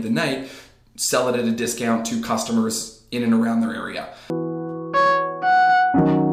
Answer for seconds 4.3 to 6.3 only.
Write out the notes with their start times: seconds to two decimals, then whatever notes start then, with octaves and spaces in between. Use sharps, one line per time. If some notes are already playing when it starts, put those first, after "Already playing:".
Already playing: E3 B3 F#4 B4
4.94 C#5
5.44 F#5
5.94 D#3 F#3 C#4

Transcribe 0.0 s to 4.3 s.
of the night, sell it at a discount to customers in and around their area.